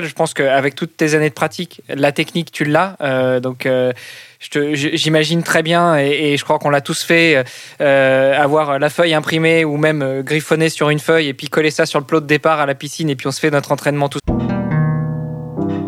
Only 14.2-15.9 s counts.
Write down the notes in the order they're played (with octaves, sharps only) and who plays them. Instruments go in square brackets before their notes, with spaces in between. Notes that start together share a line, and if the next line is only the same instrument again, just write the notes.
[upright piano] E2 B2 A#3 [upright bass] G#3
[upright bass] G3
D#3
[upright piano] G2 E3 G3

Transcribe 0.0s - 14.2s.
Je pense qu'avec toutes tes années de pratique, la technique, tu l'as. Euh, donc euh, j'imagine très bien, et, je crois qu'on l'a tous fait, avoir la feuille imprimée ou même griffonner sur une feuille et puis coller ça sur le plot de départ à la piscine et puis on se fait notre entraînement tout